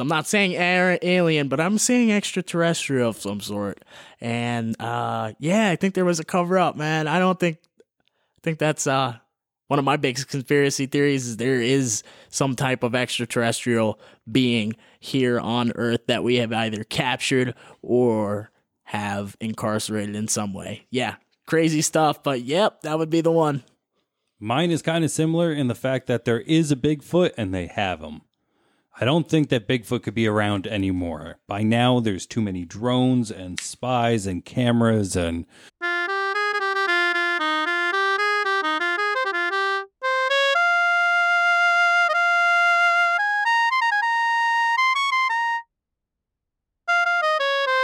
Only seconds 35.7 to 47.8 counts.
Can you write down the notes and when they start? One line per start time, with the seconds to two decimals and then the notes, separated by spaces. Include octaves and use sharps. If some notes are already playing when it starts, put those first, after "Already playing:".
35.82 F4
36.08 G4
36.35 G#4
36.53 G#4
36.60 G4
36.75 G4
36.87 F4
37.14 F4
37.40 D#4
37.66 F4
37.93 G4
38.18 G#4
38.45 G4
38.63 D#4
38.80 F4
38.98 G#4
39.16 C5
39.25 G4
39.33 F4
39.51 G4
40.03 C5
40.30 C#5
40.55 F5
42.09 D#5
42.14 F5
43.19 G#5
43.45 A#5
43.71 C6
43.81 A#5
43.92 G#5
44.02 A#5
44.78 C6
44.95 C#6
45.12 C6
45.30 A#5
46.88 F5
47.06 F5
47.22 D#5
47.40 C#5
47.67 C5